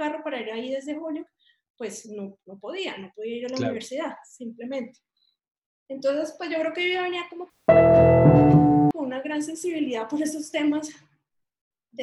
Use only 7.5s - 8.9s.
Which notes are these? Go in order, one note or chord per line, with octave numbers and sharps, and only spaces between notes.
E1 E5
E1
D3
D3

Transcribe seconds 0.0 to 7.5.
carro para ir ahí desde julio, pues no, no podía, no podía ir a la universidad, simplemente. Entonces, pues yo creo que yo venía como